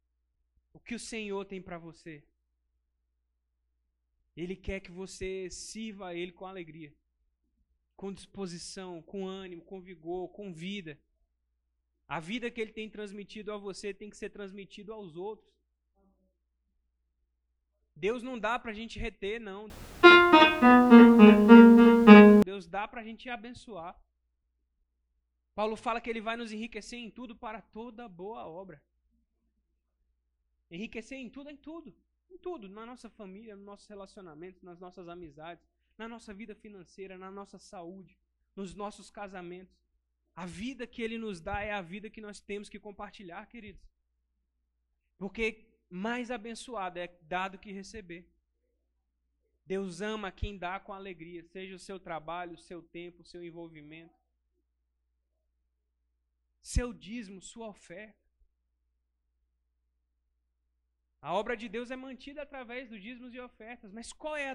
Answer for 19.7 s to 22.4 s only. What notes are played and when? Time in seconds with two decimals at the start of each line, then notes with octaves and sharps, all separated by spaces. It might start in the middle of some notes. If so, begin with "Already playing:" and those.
20.03 F4
20.33 D#4
20.62 B3
20.91 A#3
21.19 G#3
21.49 A#3
21.78 A#3
22.07 G#3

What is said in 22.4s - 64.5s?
Deus dá para a gente abençoar. Paulo fala que ele vai nos enriquecer em tudo para toda boa obra. Enriquecer em tudo, em tudo. Em tudo. Na nossa família, nos nossos relacionamentos, nas nossas amizades, na nossa vida financeira, na nossa saúde, nos nossos casamentos. A vida que ele nos dá é a vida que nós temos que compartilhar, queridos. Porque mais abençoado é dado que receber. Deus ama quem dá com alegria, seja o seu trabalho, o seu tempo, o seu envolvimento, seu dízimo, sua oferta. A obra de Deus é mantida através dos dízimos e ofertas, mas qual é a